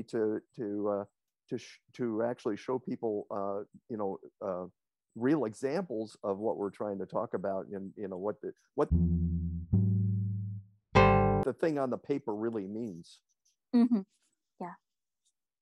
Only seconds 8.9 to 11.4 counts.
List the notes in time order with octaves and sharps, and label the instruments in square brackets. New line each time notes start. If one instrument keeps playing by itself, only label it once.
[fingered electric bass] E2 F3
G#2 F#3
[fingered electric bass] G#1 [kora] D3 G3 C5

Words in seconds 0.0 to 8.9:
to to uh, to sh- to actually show people uh, you know uh, real examples of what we're trying to talk about and you know what the what